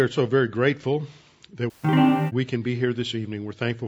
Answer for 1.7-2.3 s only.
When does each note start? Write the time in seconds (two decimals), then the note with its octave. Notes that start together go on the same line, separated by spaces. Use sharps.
1.84 D#3
1.89 G4
1.93 C4
1.97 D4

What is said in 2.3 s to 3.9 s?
we can be here this evening. We're thankful